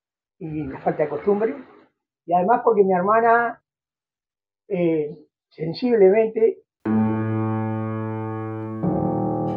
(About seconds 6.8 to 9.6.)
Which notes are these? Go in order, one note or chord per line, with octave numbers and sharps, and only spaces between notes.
A2
D#1